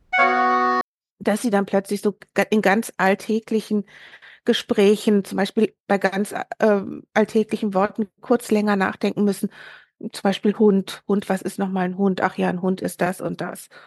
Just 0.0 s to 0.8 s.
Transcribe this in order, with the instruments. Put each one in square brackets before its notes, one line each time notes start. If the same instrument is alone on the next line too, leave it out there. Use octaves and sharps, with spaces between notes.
[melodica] F#5
B3 F#4 C#5 F5